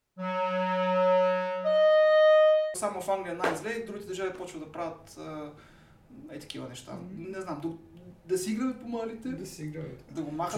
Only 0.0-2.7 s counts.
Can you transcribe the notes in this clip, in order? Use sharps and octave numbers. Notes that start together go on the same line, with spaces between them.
F#3
D#5